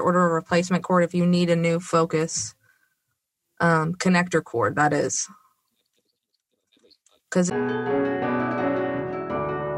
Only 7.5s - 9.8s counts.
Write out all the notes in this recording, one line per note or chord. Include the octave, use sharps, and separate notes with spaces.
B2 G#4
A4
F#3 C#4 G#4
F#4
B2 D4
E4
E4
F#3 C#4 F#4
F#4
E1
E4
D2 D3 A3 D4
F#4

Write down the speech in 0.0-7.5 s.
order a replacement cord if you need a new focus um, connector cord. That is because